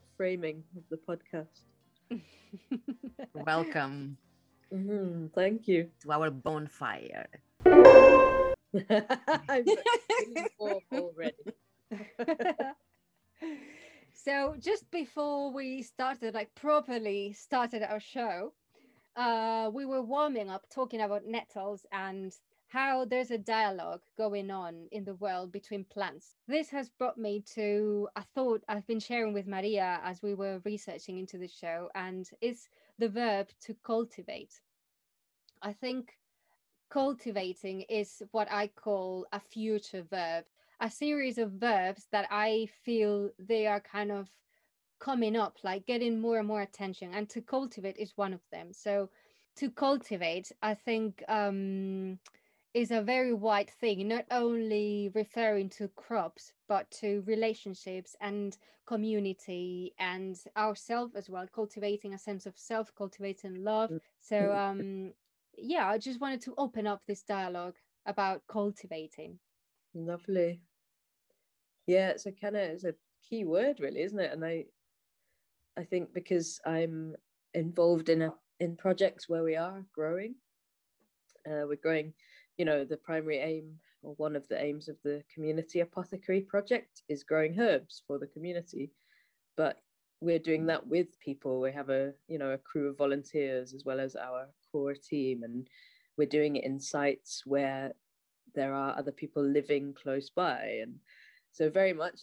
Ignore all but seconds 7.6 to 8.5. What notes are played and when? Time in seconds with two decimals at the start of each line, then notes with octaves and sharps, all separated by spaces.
7.66 F#4
7.72 D4
7.78 B3
7.85 C5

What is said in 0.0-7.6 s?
framing of the podcast. Welcome. Mm-hmm. Thank you. To our bonfire.